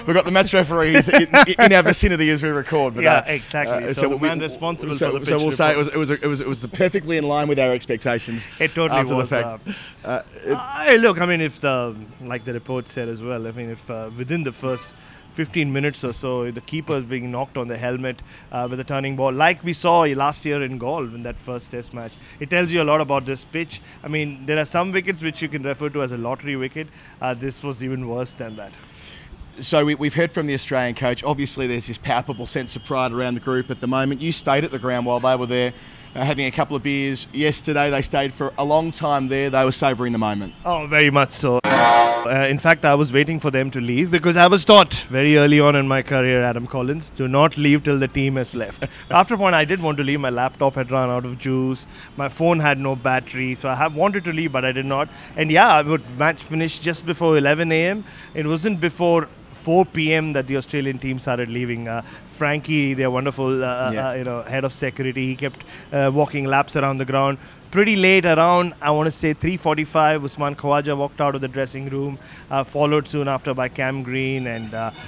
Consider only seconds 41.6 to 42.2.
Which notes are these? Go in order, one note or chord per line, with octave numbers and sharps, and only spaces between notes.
G#2
C3
A#2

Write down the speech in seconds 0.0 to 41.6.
We've got the match referees in, in our vicinity as we record. But, Yeah, uh, exactly. So the man responsible so, for the So we'll say it was it was it was it was the perfectly in line with our expectations. It totally after was. The fact. Uh, it- Uh, look, I mean, if the like the report said as well, I mean, if uh, within the first 15 minutes or so, the keeper is being knocked on the helmet uh, with a turning ball, like we saw last year in Galle in that first Test match, it tells you a lot about this pitch. I mean, there are some wickets which you can refer to as a lottery wicket. Uh, this was even worse than that. so we, we've heard from the Australian coach. Obviously, there's this palpable sense of pride around the group at the moment. You stayed at the ground while they were there, uh, having a couple of beers yesterday. They stayed for a long time there. They were savouring the moment. Oh, very much so.